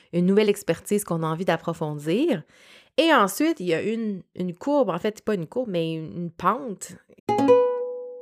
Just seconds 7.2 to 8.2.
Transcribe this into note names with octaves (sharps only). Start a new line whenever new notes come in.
G#4
C#4
B4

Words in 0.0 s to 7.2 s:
une nouvelle expertise qu'on a envie d'approfondir. Et ensuite, il y a une, une courbe, en fait, pas une courbe, mais une, pente